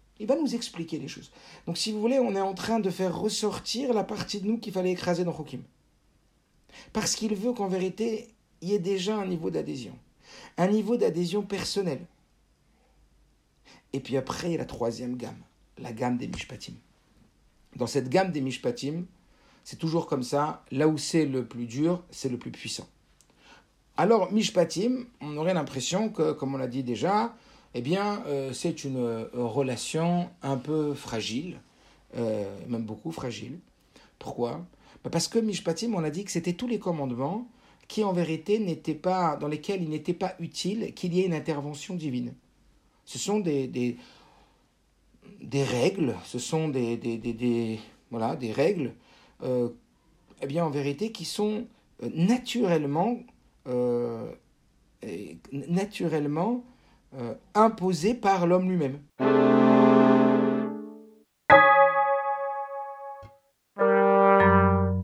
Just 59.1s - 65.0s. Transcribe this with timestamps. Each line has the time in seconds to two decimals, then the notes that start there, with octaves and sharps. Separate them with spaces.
59.20 C3 A3 D4 G#4
61.50 C#5 G#5 D#6 G#6 B6
63.79 G3 A#4 D5
64.40 F#2 F#3 B5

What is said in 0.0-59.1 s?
Il va nous expliquer les choses. Donc, si vous voulez, on est en train de faire ressortir la partie de nous qu'il fallait écraser dans Chokim. Parce qu'il veut qu'en vérité, il y ait déjà un niveau d'adhésion. Un niveau d'adhésion personnel. Et puis après, il y a la troisième gamme, la gamme des Mishpatim. Dans cette gamme des Mishpatim, c'est toujours comme ça. Là où c'est le plus dur, c'est le plus puissant. Alors, Mishpatim, on aurait l'impression que, comme on l'a dit déjà, eh bien, euh, c'est une euh, relation un peu fragile, euh, même beaucoup fragile. Pourquoi? Bah, Parce que Mishpatim, on a dit que c'était tous les commandements qui en vérité n'étaient pas, dans lesquels il n'était pas utile qu'il y ait une intervention divine. Ce sont des, règles, ce sont des, règles, eh bien en vérité qui sont naturellement, naturellement euh, imposées par l'homme lui-même.